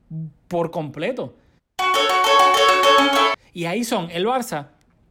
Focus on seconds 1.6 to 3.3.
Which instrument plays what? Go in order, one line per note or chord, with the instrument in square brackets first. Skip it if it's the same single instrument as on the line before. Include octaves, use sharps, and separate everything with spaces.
[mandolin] F#4
A4 C#5
F#4
A4 C#5
F#4
A4 C#5
F#4
A4 C#5
C#4
E4 A4 C#5